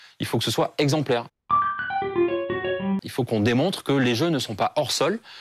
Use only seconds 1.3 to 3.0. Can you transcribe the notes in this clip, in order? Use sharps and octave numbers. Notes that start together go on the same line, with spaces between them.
D6
G6
F#6
G5
G4
F4
C#5
F#4
C#5
G3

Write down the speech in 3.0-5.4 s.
Il faut qu'on démontre que les jeux ne sont pas hors sol.